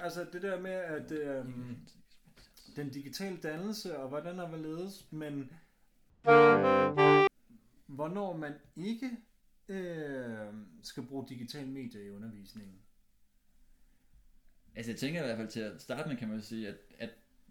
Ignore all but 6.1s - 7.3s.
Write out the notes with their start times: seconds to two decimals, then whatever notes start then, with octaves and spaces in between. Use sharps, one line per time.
6.27 D3 A#3
6.50 G2
6.62 C4
6.74 D3
6.98 D3 G4